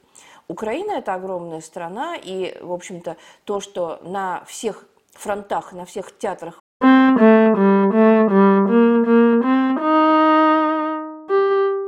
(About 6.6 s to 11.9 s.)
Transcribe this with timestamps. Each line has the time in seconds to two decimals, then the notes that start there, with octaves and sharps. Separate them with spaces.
6.83 C4
7.20 A3
7.57 G3
7.94 A3
8.31 G3
8.69 A#3
9.06 A#3
9.44 C4
9.81 D#4
11.30 G4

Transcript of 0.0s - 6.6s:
Украина– это огромная страна, и, в общем-то, то, что на всех фронтах, на всех театрах